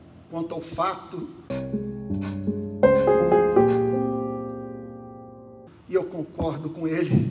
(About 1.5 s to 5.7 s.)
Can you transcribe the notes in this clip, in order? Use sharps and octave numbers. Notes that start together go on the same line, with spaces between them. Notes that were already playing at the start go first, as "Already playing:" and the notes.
Already playing: C2 C#5
G#3
G2
G#3
C#2 C5
G#4
F3
G#4
A#2 G4
C4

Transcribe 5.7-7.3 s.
e eu concordo com ele,